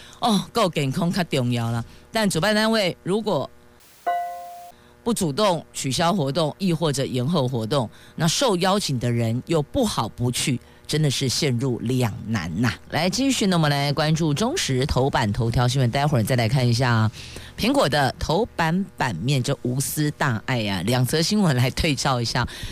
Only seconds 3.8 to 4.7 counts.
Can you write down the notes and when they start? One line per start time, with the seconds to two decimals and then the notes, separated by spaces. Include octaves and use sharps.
4.07 C5 F5 C6